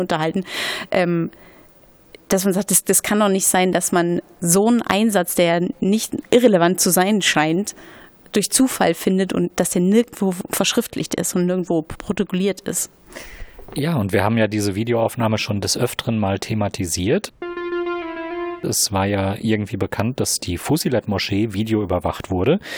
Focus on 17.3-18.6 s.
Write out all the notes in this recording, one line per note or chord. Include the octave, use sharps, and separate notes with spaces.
F4
F4
F4
F4
E4
E4
F4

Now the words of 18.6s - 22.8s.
Es war ja irgendwie bekannt, dass die Fusilet-Moschee videoüberwacht wurde,